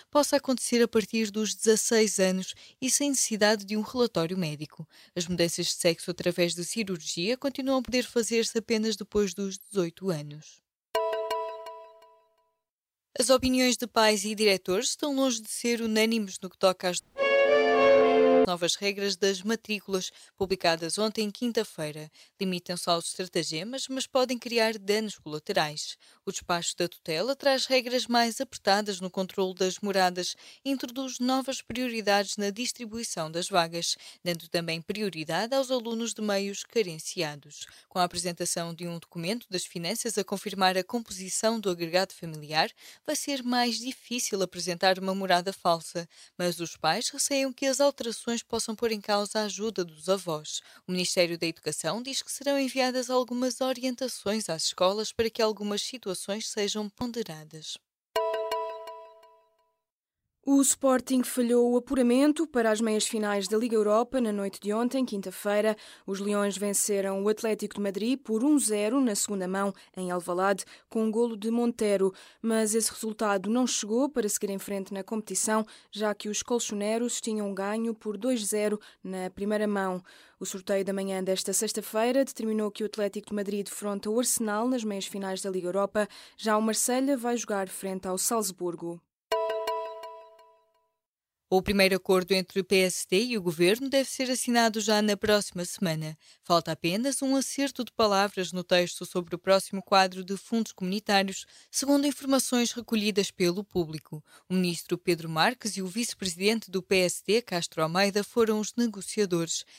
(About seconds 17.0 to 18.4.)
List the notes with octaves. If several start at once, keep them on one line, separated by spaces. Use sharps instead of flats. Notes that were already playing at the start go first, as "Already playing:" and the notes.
C4 F4 A4 C#5
D5
C#5
C5